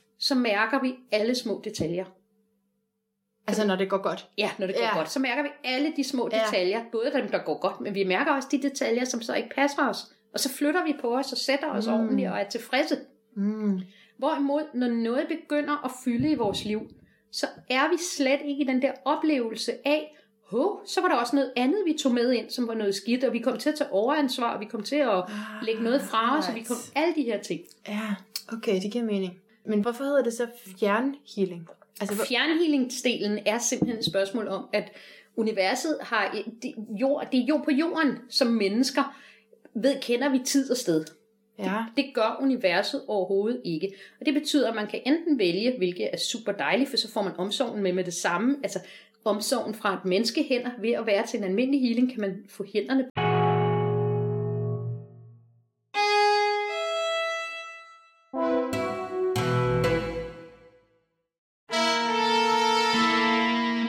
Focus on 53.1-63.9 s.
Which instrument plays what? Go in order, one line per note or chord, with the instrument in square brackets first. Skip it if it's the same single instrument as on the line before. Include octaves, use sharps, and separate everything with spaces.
[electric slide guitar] A#2 E3 F#4 G#4 F#5 G#5
[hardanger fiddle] G#4
E5
[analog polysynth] C4 E4 B4
[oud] E4 [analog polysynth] F#4
[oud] B2 E3
[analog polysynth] A1
[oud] E3 E4 B4
[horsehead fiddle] A#3 A#4 [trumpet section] E4
[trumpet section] A4
[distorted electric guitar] A#3 [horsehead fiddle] E4 B5